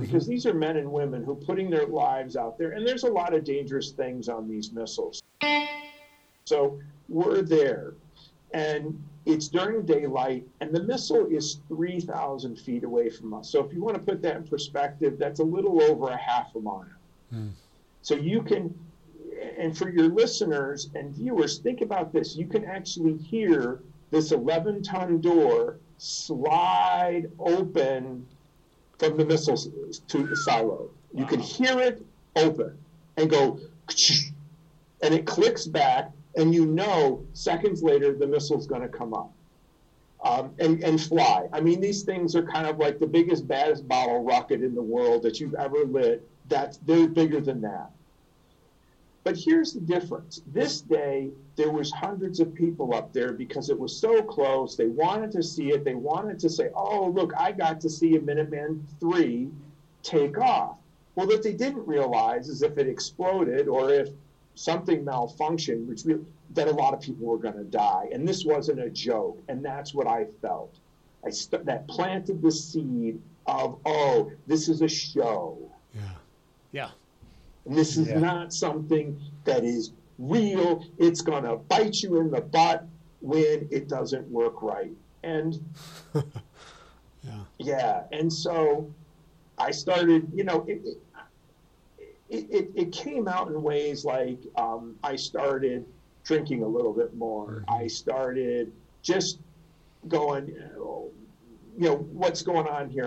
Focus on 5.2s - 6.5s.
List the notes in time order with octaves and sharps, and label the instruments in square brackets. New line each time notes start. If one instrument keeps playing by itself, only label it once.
[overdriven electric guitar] D4